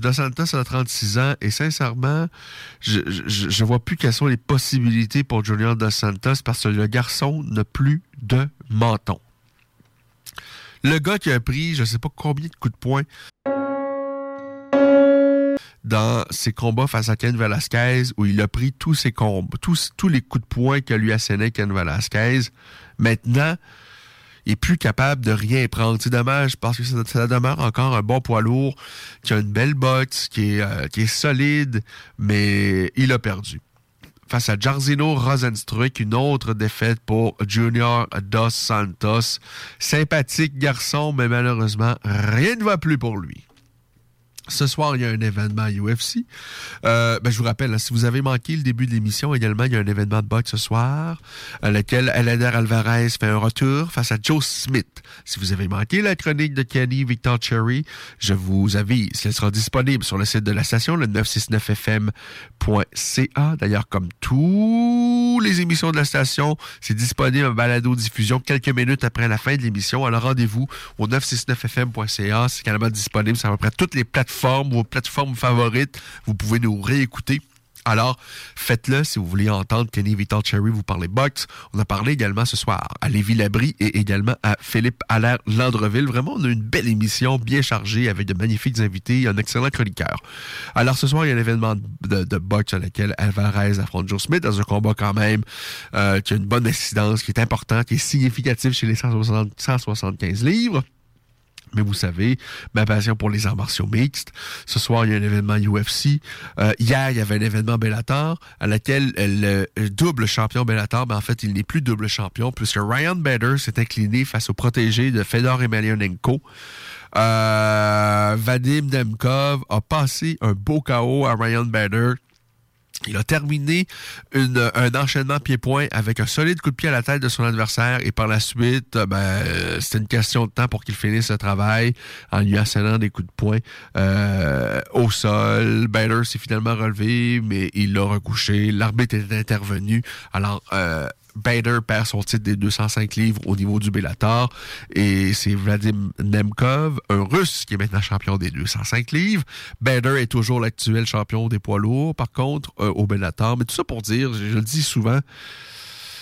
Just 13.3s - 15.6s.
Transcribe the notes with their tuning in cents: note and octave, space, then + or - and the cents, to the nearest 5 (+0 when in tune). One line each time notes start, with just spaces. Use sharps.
C#4 -10
C#4 +10